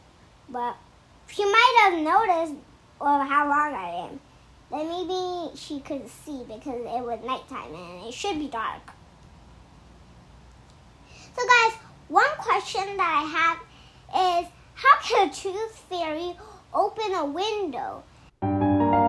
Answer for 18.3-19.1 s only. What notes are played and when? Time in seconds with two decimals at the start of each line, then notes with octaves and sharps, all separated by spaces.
18.42 G2 G5
18.61 G2 G#5
18.80 A#3 A#5
18.93 F5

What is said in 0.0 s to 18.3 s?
But she might have noticed well, how long I am. Then maybe she couldn't see because it was nighttime and it should be dark. So, guys, one question that I have is how can a tooth fairy open a window?